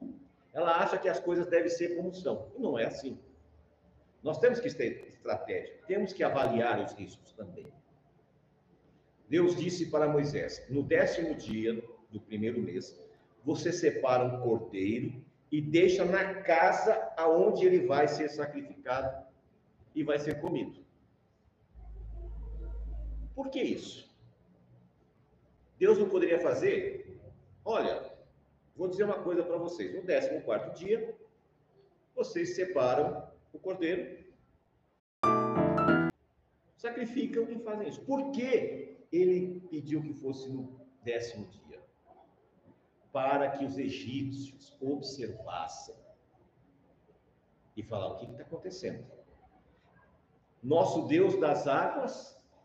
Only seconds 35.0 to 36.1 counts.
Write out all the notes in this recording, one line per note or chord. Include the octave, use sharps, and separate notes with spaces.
B2 A3 E4 D6
F2 D3 A3 E4
E6
E3 B3 E4 F6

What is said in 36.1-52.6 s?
sacrificam e fazem isso. Por que ele pediu que fosse no décimo dia? Para que os egípcios observassem e falaram: o que está acontecendo? Nosso Deus das águas